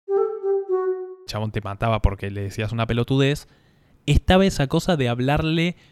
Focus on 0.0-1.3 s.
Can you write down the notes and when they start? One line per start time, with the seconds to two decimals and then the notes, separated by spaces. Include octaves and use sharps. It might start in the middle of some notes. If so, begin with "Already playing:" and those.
0.08 G4
0.18 A4
0.43 G4
0.69 F#4